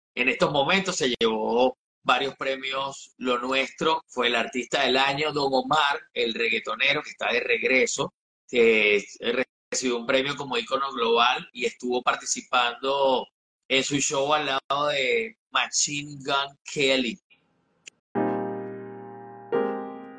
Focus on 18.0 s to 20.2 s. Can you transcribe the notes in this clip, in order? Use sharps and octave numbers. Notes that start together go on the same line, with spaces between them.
A#2 G3 C4 D#4
G#3 C4 G4 A#4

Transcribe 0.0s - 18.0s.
en estos momentos. Se llevó varios premios. Lo nuestro fue el artista del año, Don Omar, el reggaetonero que está de regreso, que recibió un premio como ícono global y estuvo participando en su show al lado de Machine Gun Kelly